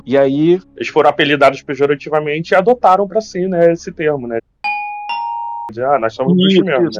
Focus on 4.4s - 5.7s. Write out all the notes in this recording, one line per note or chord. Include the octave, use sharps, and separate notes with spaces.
G#5
A#5